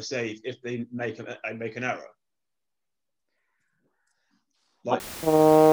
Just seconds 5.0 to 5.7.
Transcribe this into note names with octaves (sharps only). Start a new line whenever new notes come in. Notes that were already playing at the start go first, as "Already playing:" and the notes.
D#3